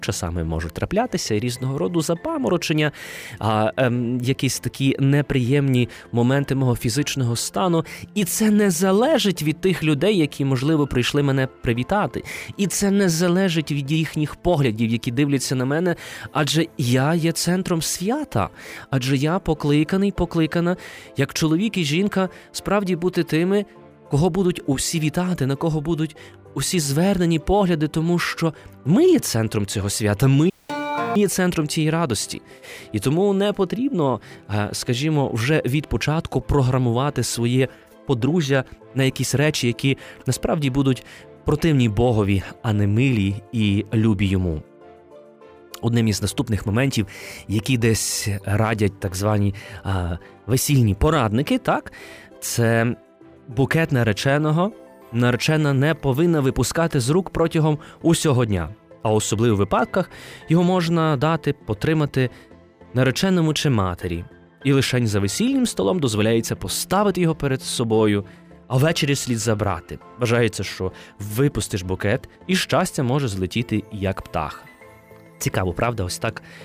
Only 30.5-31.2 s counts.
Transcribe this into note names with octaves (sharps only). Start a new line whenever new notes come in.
D4
A#2 F3 A#3